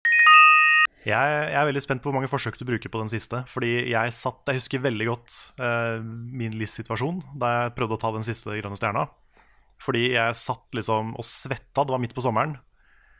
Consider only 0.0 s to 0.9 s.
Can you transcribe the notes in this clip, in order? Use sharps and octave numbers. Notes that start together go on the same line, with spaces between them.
A#6
D#7
A#6
D#6
E7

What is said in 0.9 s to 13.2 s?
Jeg, jeg er veldig spent på hvor mange forsøk du bruker på den siste. Fordi jeg satt, jeg husker veldig godt uh, min livssituasjon da jeg prøvde å ta den siste grønne stjerna. Fordi jeg satt liksom og svetta, det var midt på sommeren.